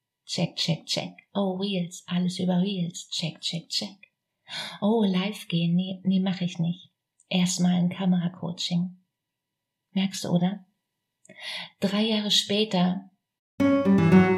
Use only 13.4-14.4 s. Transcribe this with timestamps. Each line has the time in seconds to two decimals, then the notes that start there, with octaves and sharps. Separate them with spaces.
13.60 C#4
13.85 G3
13.98 E3
14.12 F#3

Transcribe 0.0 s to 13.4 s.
Check, check, check. Oh, Reels. Alles über Reels. Check, check, check. Oh, live gehen. Nee, nee, mache ich nicht. Erstmal ein Kamera-Coaching. Merkst du, oder? Drei Jahre später.